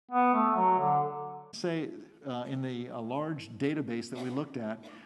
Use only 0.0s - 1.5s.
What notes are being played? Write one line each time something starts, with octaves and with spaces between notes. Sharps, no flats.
B3
A3
F#3
D3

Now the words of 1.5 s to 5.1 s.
say, uh, in the large database that we looked at,